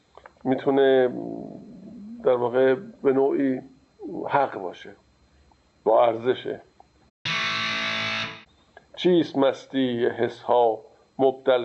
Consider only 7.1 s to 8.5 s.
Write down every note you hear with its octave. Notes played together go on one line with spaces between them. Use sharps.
E3 A3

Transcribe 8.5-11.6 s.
چیست مستی حس ها مبدل